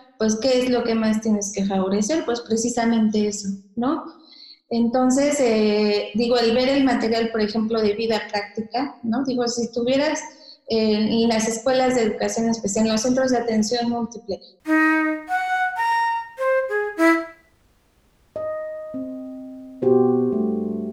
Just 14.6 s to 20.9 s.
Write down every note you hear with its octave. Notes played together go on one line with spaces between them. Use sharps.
D#4
F#5
A#5
C5
G#4
E4
D#5
C4
B2 F#4 G4 C5
G2 A3